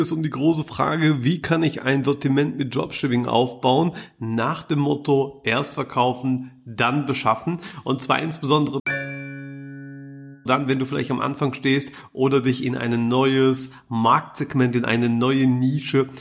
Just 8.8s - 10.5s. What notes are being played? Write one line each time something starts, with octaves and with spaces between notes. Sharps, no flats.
C#3 C#5 F#6 G#6 A6 D7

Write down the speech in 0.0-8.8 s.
es um die große Frage, wie kann ich ein Sortiment mit Dropshipping aufbauen? Nach dem Motto, erst verkaufen, dann beschaffen. Und zwar insbesondere